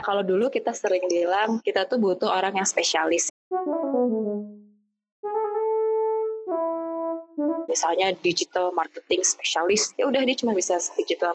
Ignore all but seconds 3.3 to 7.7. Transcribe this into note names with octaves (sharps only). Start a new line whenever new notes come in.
F#4
D4
E4
C#4
B3
A3
G#3
G#4
A4
G#4
A4
F#4
E4
D4
E4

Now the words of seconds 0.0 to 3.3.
kalau dulu kita sering bilang kita tuh butuh orang yang spesialis,